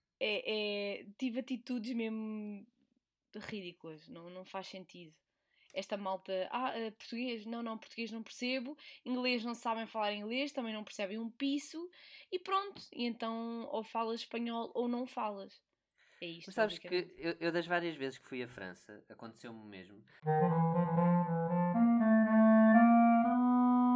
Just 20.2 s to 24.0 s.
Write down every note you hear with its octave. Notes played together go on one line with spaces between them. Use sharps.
D#3
F3
E3
F3
E3
F3
E3
F3
A#3
A3
A3
A#3
B3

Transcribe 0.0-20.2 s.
é, é- tive atitudes mesmo ridículas, não, não faz sentido. Esta malta, ah, eh, português, não, não, português não percebo, inglês não sabem falar inglês, também não percebem um piso, e pronto, e então ou falas espanhol ou não falas. É isto. Mas sabes que eu, eu das várias vezes que fui à França, aconteceu-me mesmo,